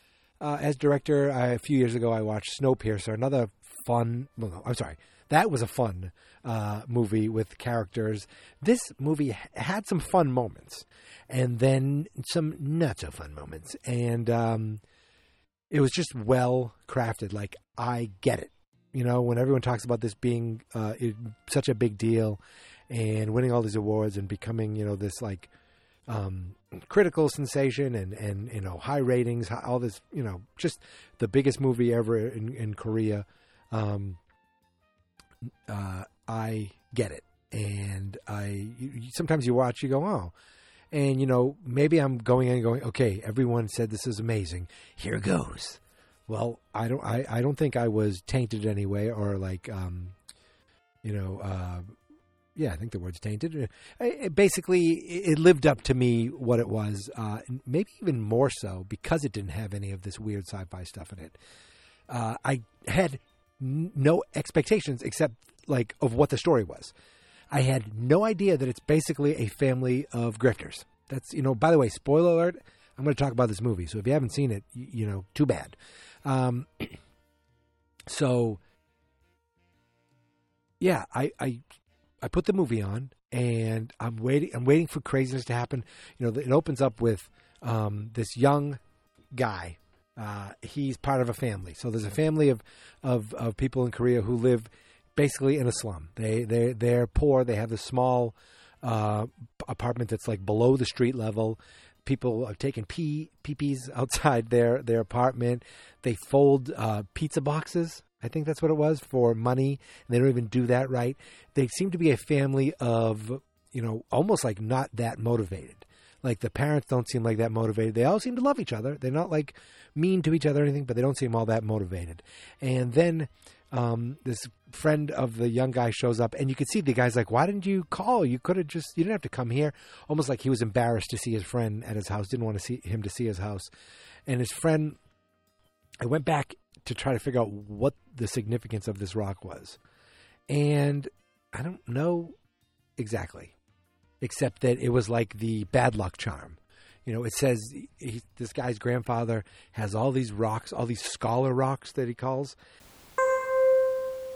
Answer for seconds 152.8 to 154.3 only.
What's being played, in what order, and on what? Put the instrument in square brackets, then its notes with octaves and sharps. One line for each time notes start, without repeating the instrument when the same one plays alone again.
[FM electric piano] C5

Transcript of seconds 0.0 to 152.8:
uh, as director. I, a few years ago, I watched Snowpiercer, another fun. I'm sorry. That was a fun uh, movie with characters. This movie had some fun moments, and then some not so fun moments, and um, it was just well crafted. Like I get it you know, when everyone talks about this being uh, it, such a big deal and winning all these awards and becoming, you know, this like um, critical sensation and, and, you know, high ratings, all this, you know, just the biggest movie ever in, in Korea. Um, uh, I get it. And I, sometimes you watch, you go, oh, and you know, maybe I'm going in and going, okay, everyone said this is amazing. Here goes. Well, I don't. I, I don't think I was tainted anyway, or like, um, you know, uh, yeah, I think the word's tainted. Uh, it- basically, it lived up to me what it was, uh, maybe even more so because it didn't have any of this weird sci-fi stuff in it. Uh, I had n- no expectations except like of what the story was. I had no idea that it's basically a family of grifters. That's you know. By the way, spoiler alert. I'm going to talk about this movie, so if you haven't seen it, you, you know, too bad. Um, so, yeah, I, I I put the movie on, and I'm waiting. I'm waiting for craziness to happen. You know, it opens up with um, this young guy. Uh, he's part of a family. So there's a family of, of of people in Korea who live basically in a slum. They they they're poor. They have this small uh, apartment that's like below the street level. People are taking pee peepees outside their their apartment. They fold uh, pizza boxes. I think that's what it was for money. And they don't even do that right. They seem to be a family of you know almost like not that motivated. Like the parents don't seem like that motivated. They all seem to love each other. They're not like mean to each other or anything, but they don't seem all that motivated. And then um, this friend of the young guy shows up, and you can see the guy's like, "Why didn't you call? You could have just you didn't have to come here." Almost like he was embarrassed to see his friend at his house, didn't want to see him to see his house. And his friend, I went back to try to figure out what the significance of this rock was, and I don't know exactly, except that it was like the bad luck charm. You know, it says he, this guy's grandfather has all these rocks, all these scholar rocks that he calls,